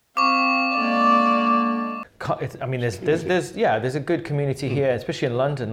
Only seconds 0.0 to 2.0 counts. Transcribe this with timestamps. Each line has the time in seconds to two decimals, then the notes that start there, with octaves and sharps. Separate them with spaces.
0.17 C4 F5 C#6 D6
0.76 D3 G#3 A#3 D5